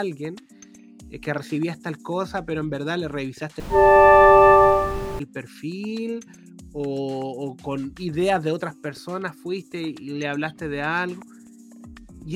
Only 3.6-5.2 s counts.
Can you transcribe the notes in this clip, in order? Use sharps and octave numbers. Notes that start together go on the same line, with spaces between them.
G4 D5 A5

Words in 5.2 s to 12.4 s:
el perfil o, con ideas de otras personas fuiste y le hablaste de algo. Y